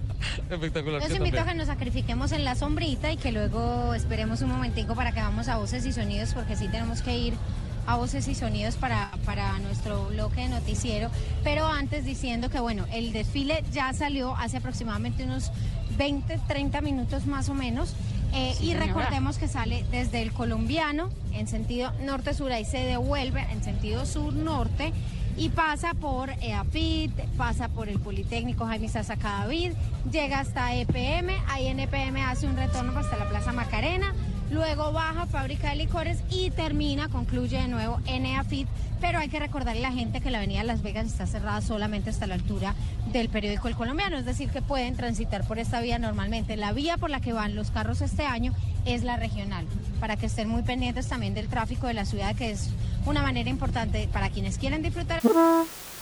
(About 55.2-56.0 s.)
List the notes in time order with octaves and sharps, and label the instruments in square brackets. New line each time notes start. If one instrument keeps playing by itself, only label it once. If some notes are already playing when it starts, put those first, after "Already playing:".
[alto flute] A#3
A4
E4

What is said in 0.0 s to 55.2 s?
Espectacular. Los invito a que nos sacrifiquemos en la sombrita y que luego esperemos un momentico para que vamos a voces y sonidos, porque sí tenemos que ir a voces y sonidos para, para nuestro bloque de noticiero. Pero antes diciendo que, bueno, el desfile ya salió hace aproximadamente unos 20, 30 minutos más o menos. Eh, Sí, y señora. recordemos que sale desde el colombiano en sentido norte-sur, ahí se devuelve en sentido sur-norte y pasa por EAPIT, pasa por el Politécnico Jaime Sasa David, llega hasta EPM, ahí en EPM hace un retorno hasta la Plaza Macarena, luego baja Fábrica de Licores y termina, concluye de nuevo en EAPIT, pero hay que recordarle a la gente que la avenida Las Vegas está cerrada solamente hasta la altura del periódico El Colombiano, es decir, que pueden transitar por esta vía normalmente. La vía por la que van los carros este año es la regional, para que estén muy pendientes también del tráfico de la ciudad, que es una manera importante para quienes quieren disfrutar